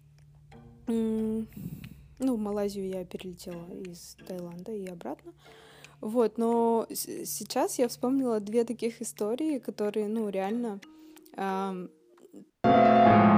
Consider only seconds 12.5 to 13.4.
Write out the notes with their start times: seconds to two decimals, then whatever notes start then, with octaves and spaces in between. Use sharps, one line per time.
12.64 B2 A3 C4 F5
12.74 E5
12.85 E5
12.95 F5
13.05 A2 F3 G#3 G#5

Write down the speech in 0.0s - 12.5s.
ну, в Малайзию я перелетела из Таиланда и обратно. Вот, но сейчас я вспомнила две таких истории, которые, ну, реально э,